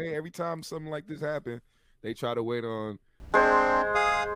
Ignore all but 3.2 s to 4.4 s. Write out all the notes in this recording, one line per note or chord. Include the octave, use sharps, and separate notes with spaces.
G#3 C4 D4 C5
G#4 F5 D#6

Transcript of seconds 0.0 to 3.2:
They every time something like this happen, they try to wait on